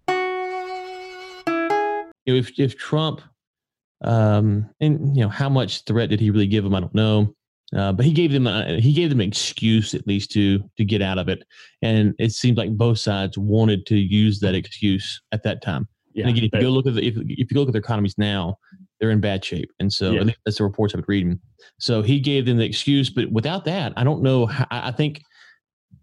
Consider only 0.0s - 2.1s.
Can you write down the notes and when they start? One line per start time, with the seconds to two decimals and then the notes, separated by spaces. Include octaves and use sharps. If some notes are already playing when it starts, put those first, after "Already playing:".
0.08 F#4
1.47 E4
1.70 G#4